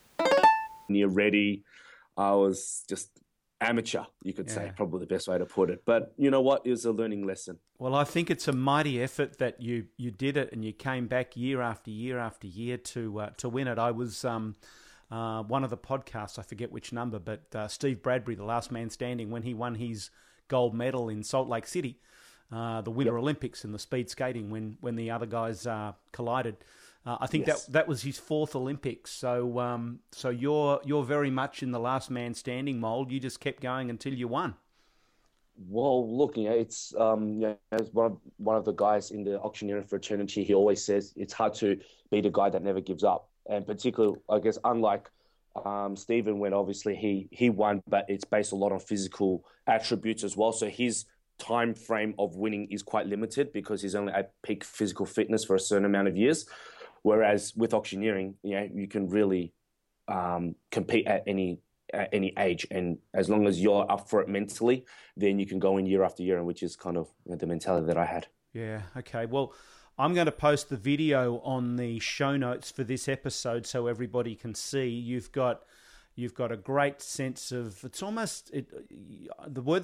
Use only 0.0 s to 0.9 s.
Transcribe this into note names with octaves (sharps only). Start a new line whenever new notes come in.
E4
C5
C#5
F#4
A5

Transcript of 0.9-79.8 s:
near ready. I was just amateur, you could say, probably the best way to put it. But you know what? It was a learning lesson. Well, I think it's a mighty effort that you, you did it and you came back year after year after year to uh, to win it. I was um, uh, one of the podcasts, I forget which number, but uh, Steve Bradbury, the last man standing, when he won his gold medal in Salt Lake City, uh, the Winter yep. Olympics in the speed skating, when when the other guys uh, collided. Uh, I think yes. that that was his fourth Olympics. So um, so you're you're very much in the last man standing mold. You just kept going until you won. Well, look, you know, it's um, you know, as one of one of the guys in the auctioneering fraternity, he always says it's hard to be the guy that never gives up, and particularly, I guess, unlike um, Stephen, when obviously he he won, but it's based a lot on physical attributes as well. So his time frame of winning is quite limited because he's only at peak physical fitness for a certain amount of years. Whereas with auctioneering, you know, you can really um, compete at any at any age, and as long as you're up for it mentally, then you can go in year after year, and which is kind of you know, the mentality that I had. Yeah. Okay. Well. I'm going to post the video on the show notes for this episode so everybody can see. You've got you've got a great sense of it's almost it, the word